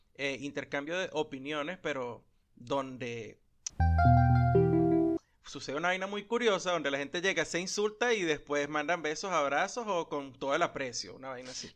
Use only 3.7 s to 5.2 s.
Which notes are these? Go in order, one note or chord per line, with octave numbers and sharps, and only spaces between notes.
E2 G5
F5
B2
G5
B2
F5
E3 G4
E4
E3
E4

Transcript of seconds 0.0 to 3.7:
eh, intercambio de opiniones, pero donde